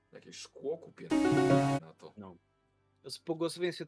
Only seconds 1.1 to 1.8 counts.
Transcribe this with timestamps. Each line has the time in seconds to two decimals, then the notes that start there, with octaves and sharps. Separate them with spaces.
1.11 C#4 D#4
1.24 F#4
1.31 C#3
1.37 F#4
1.50 C#3 C#4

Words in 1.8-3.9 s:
na to. Z błogosławieństwem